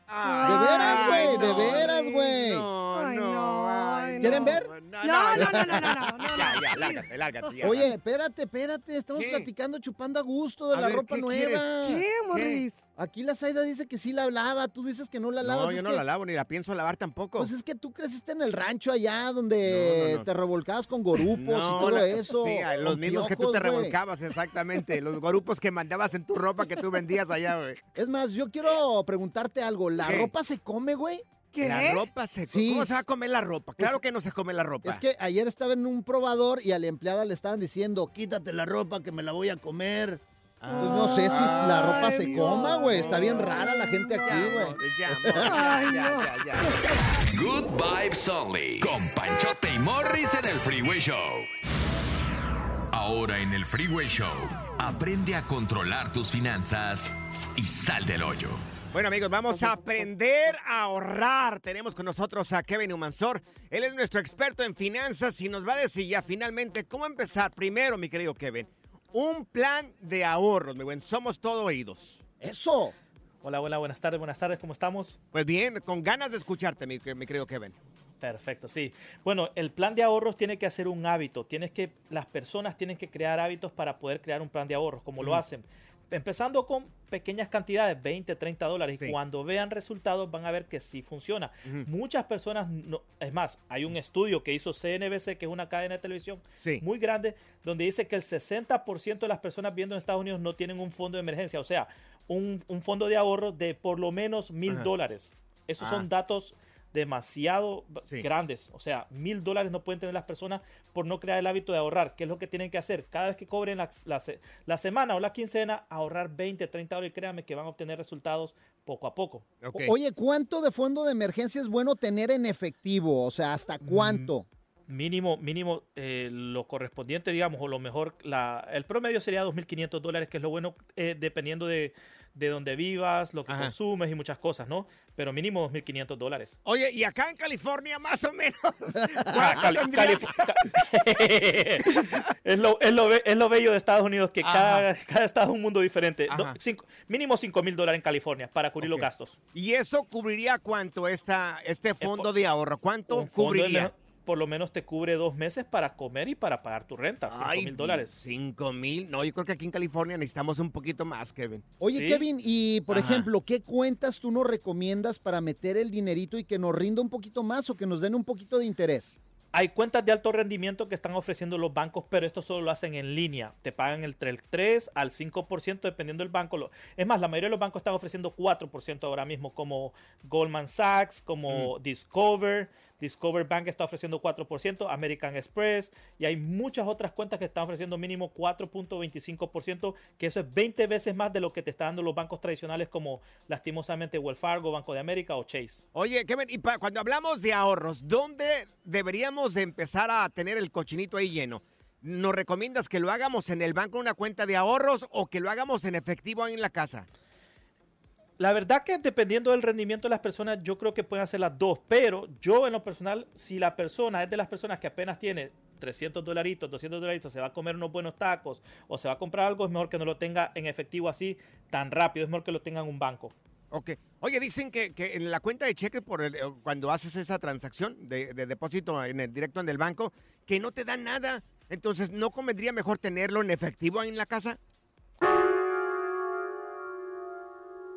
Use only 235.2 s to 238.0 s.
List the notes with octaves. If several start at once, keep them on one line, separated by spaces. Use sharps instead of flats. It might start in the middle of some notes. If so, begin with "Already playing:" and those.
F4 F#4 G#4 D5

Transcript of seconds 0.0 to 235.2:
Ay, De veras, güey, de veras, güey. No, no, ¿Quieren ver? No, no, no, no, no, no, no. Ya, ya, lárgate, lárgate. ya. Oye, espérate, espérate, estamos ¿Qué? platicando chupando a gusto de A la ver, ropa ¿qué nueva. ¿Qué, Morris? Aquí la Zaida dice que sí la lava, tú dices que no la lavas. No, es yo no que- la lavo ni la pienso lavar tampoco. Pues es que tú creciste en el rancho allá donde No, no, no. te revolcabas con gorupos y todo la- eso. Sí, a los mismos que tú te revolcabas, exactamente. Los grupos que mandabas en tu ropa que tú vendías allá, güey. Es más, yo quiero preguntarte algo. ¿La ¿Qué? ropa se come, güey? ¿Qué? La ropa se Sí. ¿Cómo se va a comer la ropa? Claro que no se come la ropa. Es que ayer estaba en un probador y a la empleada le estaban diciendo, quítate la ropa que me la voy a comer. Pues no sé si la ropa Ay, se Dios. coma, güey. Está bien rara la gente aquí, güey. amor, ya, amor, ya, ya, ya, ya. Good Vibes Only. Con Panchote y Morris en el Freeway Show. Ahora en el Freeway Show. Aprende a controlar tus finanzas y sal del hoyo. Bueno amigos, vamos a aprender a ahorrar. Tenemos con nosotros a Kevin Humansor. Él es nuestro experto en finanzas y nos va a decir ya finalmente cómo empezar. Primero, mi querido Kevin, un plan de ahorros, mi buen. Somos todo oídos. Eso. Hola, hola, buenas tardes, buenas tardes, ¿cómo estamos? Pues bien, con ganas de escucharte, mi, mi querido Kevin. Perfecto, sí. Bueno, el plan de ahorros tiene que hacer un hábito. Tienes que, las personas tienen que crear hábitos para poder crear un plan de ahorros, como lo hacen. Empezando con pequeñas cantidades, 20, 30 dólares, Sí. y cuando vean resultados van a ver que sí funciona. Muchas personas, no, es más, hay un estudio que hizo CNBC, que es una cadena de televisión Sí. muy grande, donde dice que el 60% de las personas viendo en Estados Unidos no tienen un fondo de emergencia, o sea, un, un fondo de ahorro de por lo menos mil dólares. Esos Ah. son datos demasiado Sí. grandes. O sea, mil dólares no pueden tener las personas por no crear el hábito de ahorrar. ¿Qué es lo que tienen que hacer? Cada vez que cobren la, la se- la semana o la quincena, ahorrar 20, 30 dólares. Y créanme que van a obtener resultados poco a poco. Oye, ¿cuánto de fondo de emergencia es bueno tener en efectivo? O sea, ¿hasta cuánto? Mínimo, mínimo, eh, lo correspondiente, digamos, o lo mejor, la, el promedio sería 2.500 dólares, que es lo bueno, eh, dependiendo de, de dónde vivas, lo que Ajá. consumes y muchas cosas, ¿no? Pero mínimo 2.500 dólares. Oye, y acá en California más o menos. Ah, es, lo, es, lo, es lo bello de Estados Unidos, que cada, cada estado es un mundo diferente. No, Ajá. cinco- mínimo 5 mil dólares en California para cubrir los gastos. ¿Y eso cubriría cuánto esta, este fondo de ahorro? ¿Cuánto cubriría? Por lo menos te cubre dos meses para comer y para pagar tu renta, 5 Ay, mil dólares. Cinco mil. No, yo creo que aquí en California necesitamos un poquito más, Kevin. Oye, Sí. Kevin, y por Ajá. ejemplo, ¿qué cuentas tú nos recomiendas para meter el dinerito y que nos rinda un poquito más o que nos den un poquito de interés? Hay cuentas de alto rendimiento que están ofreciendo los bancos, pero esto solo lo hacen en línea. Te pagan entre el 3 al 5% dependiendo del banco. Lo- Es más, la mayoría de los bancos están ofreciendo 4% ahora mismo, como Goldman Sachs, como Discover. Discover Bank está ofreciendo 4%, American Express, y hay muchas otras cuentas que están ofreciendo mínimo 4.25%, que eso es 20 veces más de lo que te están dando los bancos tradicionales como lastimosamente Wells Fargo, Banco de América o Chase. Oye, Kevin, y pa- cuando hablamos de ahorros, ¿dónde deberíamos de empezar a tener el cochinito ahí lleno? ¿Nos recomiendas que lo hagamos en el banco, una cuenta de ahorros, o que lo hagamos en efectivo ahí en la casa? La verdad que dependiendo del rendimiento de las personas, yo creo que pueden hacer las dos. Pero yo en lo personal, si la persona es de las personas que apenas tiene 300 dolaritos, 200 dolaritos, se va a comer unos buenos tacos o se va a comprar algo, es mejor que no lo tenga en efectivo así tan rápido. Es mejor que lo tenga en un banco. Ok. Oye, dicen que, en la cuenta de cheque, por el- eh, cuando haces esa transacción de, de depósito en el directo en el banco, que no te dan nada. Entonces, ¿no convendría mejor tenerlo en efectivo ahí en la casa?